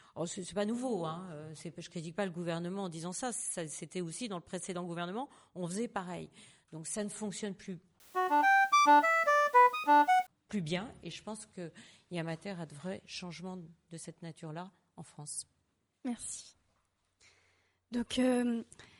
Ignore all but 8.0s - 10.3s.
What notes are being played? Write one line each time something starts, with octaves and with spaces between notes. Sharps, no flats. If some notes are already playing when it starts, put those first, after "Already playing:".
F#4
D4
G5
D6
D4
E5
D5
B4
D#6
D4
F#5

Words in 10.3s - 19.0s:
plus bien. Et je pense qu'il y a matière à de vrais changements de cette nature-là en France. Merci. Donc, euh,